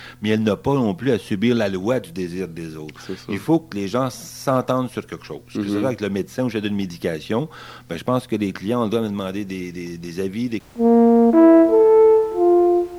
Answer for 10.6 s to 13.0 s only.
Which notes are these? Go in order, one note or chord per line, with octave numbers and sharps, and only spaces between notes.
A#3
E4
A4
F4